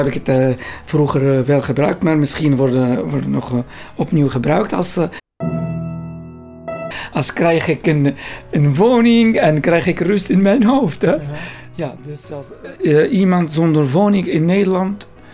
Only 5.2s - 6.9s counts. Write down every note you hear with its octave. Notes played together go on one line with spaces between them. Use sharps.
E2 B2 E5
E5